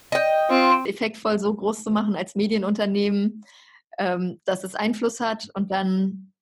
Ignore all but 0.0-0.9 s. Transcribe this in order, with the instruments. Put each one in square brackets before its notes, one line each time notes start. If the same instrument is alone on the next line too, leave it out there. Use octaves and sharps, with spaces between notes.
[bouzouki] D#5 G5
[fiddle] C4 [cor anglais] F4